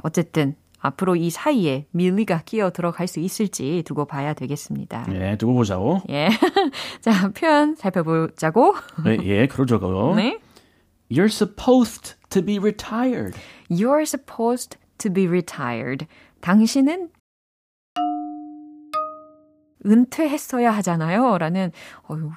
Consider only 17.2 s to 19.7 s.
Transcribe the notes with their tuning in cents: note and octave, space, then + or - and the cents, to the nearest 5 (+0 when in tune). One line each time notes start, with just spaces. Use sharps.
D4 +40 F5 +45 E6 +0
D#5 +0 D#6 +0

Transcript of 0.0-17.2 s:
어쨌든 앞으로 이 사이에 밀리가 끼어 들어갈 수 있을지 두고 봐야 되겠습니다. 예, 두고 보자고. 예. 자, 표현 살펴보자고. 예, 예, 그러자고. 네. You're supposed to be retired. You're supposed to be retired. 당신은